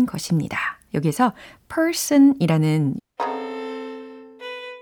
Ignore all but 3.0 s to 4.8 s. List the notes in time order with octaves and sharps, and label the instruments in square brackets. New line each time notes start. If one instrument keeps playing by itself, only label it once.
[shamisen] C#3 B3 D#4 [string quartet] C4 A4
[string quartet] B4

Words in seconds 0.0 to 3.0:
것입니다. 여기서 person이라는